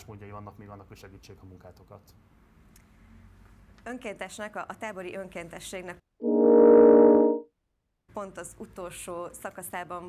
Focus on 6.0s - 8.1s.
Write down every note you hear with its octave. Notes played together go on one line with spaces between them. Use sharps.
A#3 D4 D#4 G#4 A#4